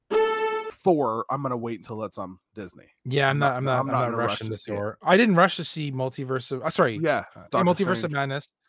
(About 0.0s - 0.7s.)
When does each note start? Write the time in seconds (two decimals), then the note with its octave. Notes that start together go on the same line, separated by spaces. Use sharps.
0.12 A4